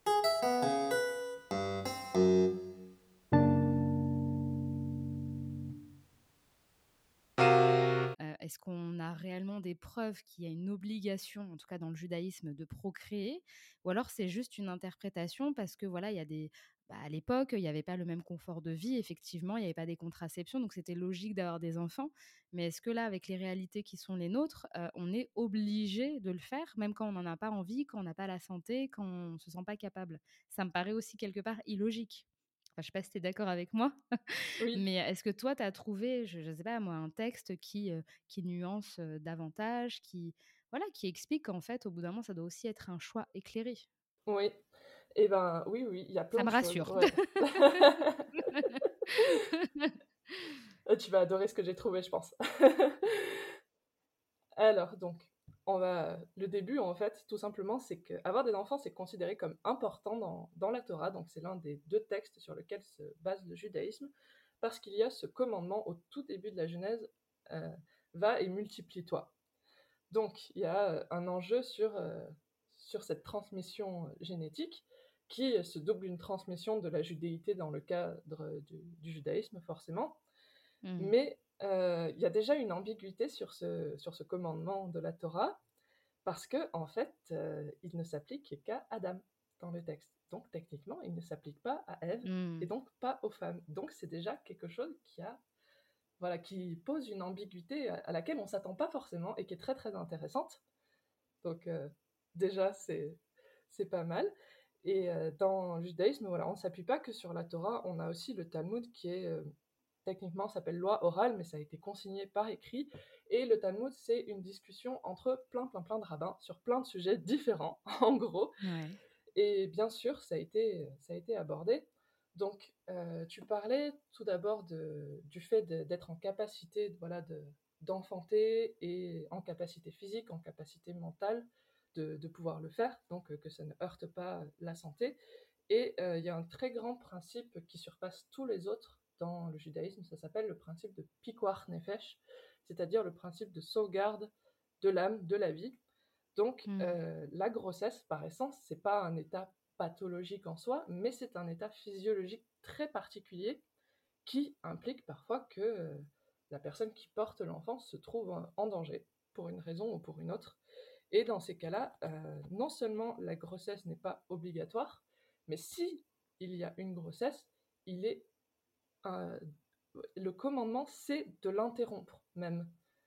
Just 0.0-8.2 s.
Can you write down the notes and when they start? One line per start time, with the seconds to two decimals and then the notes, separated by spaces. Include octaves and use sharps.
0.07 G#4
0.24 E5
0.43 B3
0.63 C#3
0.91 B4
1.51 G2
1.86 C4
2.15 F#2
3.32 F#2 C#3 A#3 D4 A5
7.38 C3 F#4 A#4 F5 D#7 E7